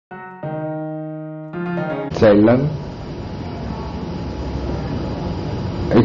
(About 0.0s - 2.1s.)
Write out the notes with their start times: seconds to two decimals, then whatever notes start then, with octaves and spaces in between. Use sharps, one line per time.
0.11 F#3 F#4
0.43 D#3 D#4
1.53 F3 F4
1.66 F3 F4
1.77 D#3 D#4
1.90 C#3 C#4